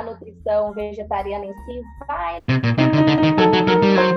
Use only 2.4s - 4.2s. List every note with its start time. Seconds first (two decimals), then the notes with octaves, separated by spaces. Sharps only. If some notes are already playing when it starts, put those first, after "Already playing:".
2.49 C3
2.64 A#2
2.78 C3 D#4
2.93 D3
2.98 D#4
3.07 D3
3.18 D#4
3.23 D#3
3.38 F#3 A4
3.53 F#3
3.67 F#3 A#4
3.82 G3
3.95 F#3 C5